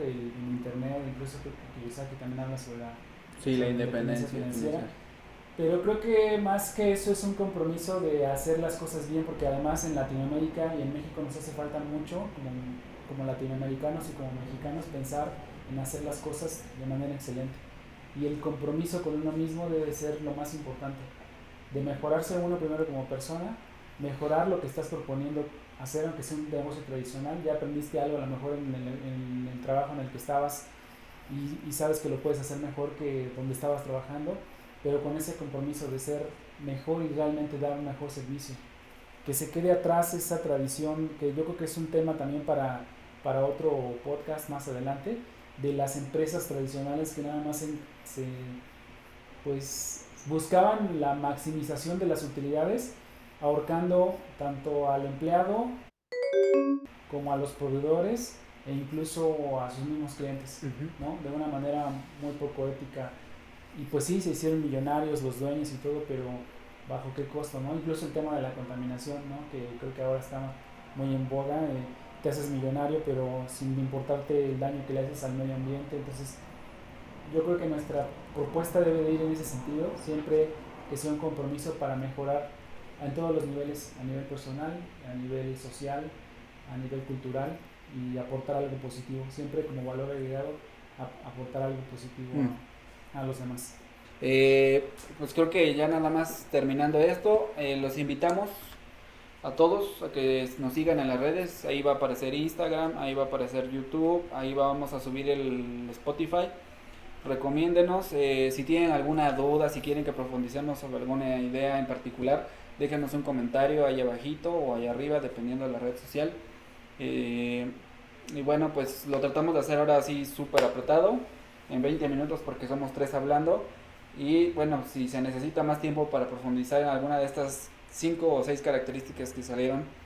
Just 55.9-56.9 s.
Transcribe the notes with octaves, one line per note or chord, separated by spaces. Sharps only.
B4
C#5
G4
C#5
C#4